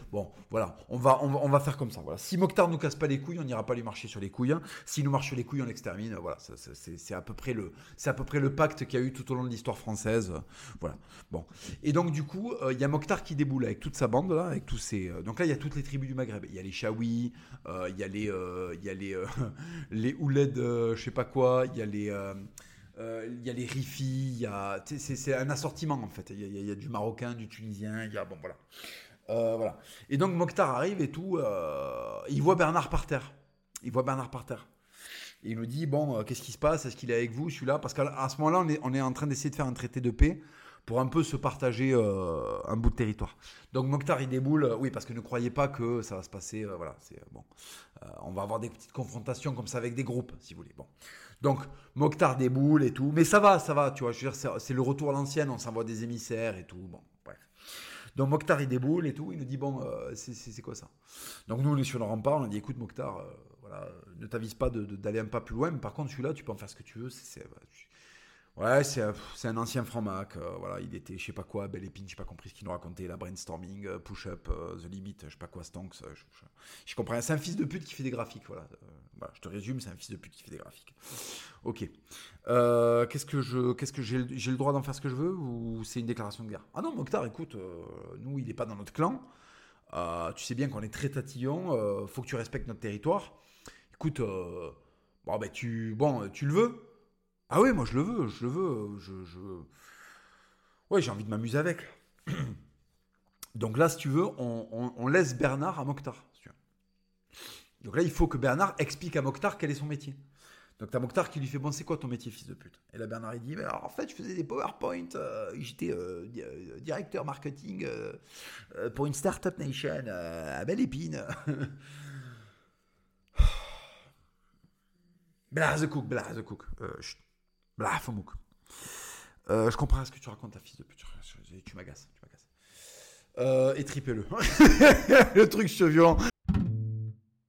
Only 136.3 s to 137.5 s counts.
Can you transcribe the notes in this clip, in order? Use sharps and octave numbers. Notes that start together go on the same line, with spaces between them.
F#3
G2
F3
A2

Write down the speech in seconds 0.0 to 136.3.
Bon, voilà. On va, on va, faire comme ça. Voilà. Si Mokhtar nous casse pas les couilles, on n'ira pas lui marcher sur les couilles. S'il nous marche sur les couilles, on l'extermine. Voilà. C'est à peu près le, c'est à peu près le pacte qu'il y a eu tout au long de l'histoire française. Voilà. Bon. Et donc du coup, euh, il y a Mokhtar qui déboule avec toute sa bande là, avec tous ses. Euh, donc là, il y a toutes les tribus du Maghreb. Il y a les Chaouis, il y a les, euh, il y a les, euh, les Ouled, je sais pas quoi, il y a les, euh, il y a les Rifi, y c'est un assortiment en fait. Il y, a, du marocain, du tunisien, il y a, bon voilà. voilà. Et donc Mokhtar arrive et tout, il voit Bernard par terre. Il voit Bernard par terre. Et il nous dit, bon, qu'est-ce qui se passe Est-ce qu'il est avec vous, celui-là Parce qu'à ce moment-là, on est, on est en train d'essayer de faire un traité de paix pour un peu se partager euh, un bout de territoire. Donc Mokhtar il déboule, euh, oui parce que ne croyez pas que ça va se passer, euh, voilà, c'est bon, on va avoir des petites confrontations comme ça avec des groupes, si vous voulez. Bon, donc Mokhtar déboule et tout, mais ça va, ça va, tu vois, je veux dire, c'est le retour à l'ancienne, on s'envoie des émissaires et tout, bon, bref. Donc Mokhtar il déboule et tout, il nous dit bon, euh, c'est quoi ça? Donc nous on est sur le rempart, on a dit écoute Mokhtar, euh, voilà, ne t'avise pas d'aller un pas plus loin, mais par contre celui-là tu peux en faire ce que tu veux, c'est Ouais, c'est un ancien franc-mac. Euh, voilà, il était, je sais pas quoi, Belle Épine, je sais pas compris ce qu'il nous racontait, la brainstorming, euh, push-up, euh, The Limit, je sais pas quoi, Stonks. Je, je, comprends. C'est un fils de pute qui fait des graphiques. Voilà. voilà je te résume, c'est un fils de pute qui fait des graphiques. Ok. qu'est-ce que je, qu'est-ce que j'ai, le droit d'en faire ce que je veux ou c'est une déclaration de guerre? Ah non, Mokhtar, écoute, nous, il est pas dans notre clan. tu sais bien qu'on est très tatillon. faut que tu respectes notre territoire. Écoute, bon ben tu, bon, tu le veux ah oui, moi je le veux, je le veux, je, je... Ouais, j'ai envie de m'amuser avec. Donc là, si tu veux, on, laisse Bernard à Mokhtar. Donc là, il faut que Bernard explique à Mokhtar quel est son métier. Donc t'as Mokhtar qui lui fait bon c'est quoi ton métier fils de pute? Et là Bernard il dit alors, en fait je faisais des PowerPoint, euh, j'étais euh, euh, directeur marketing pour une startup nation à Belle Épine. Blaze cook, blaze cook. Blah, euh, je comprends ce que tu racontes, ta fils de pute. Tu m'agaces, tu m'agaces. Euh, et tripez-le. le truc c'est violent.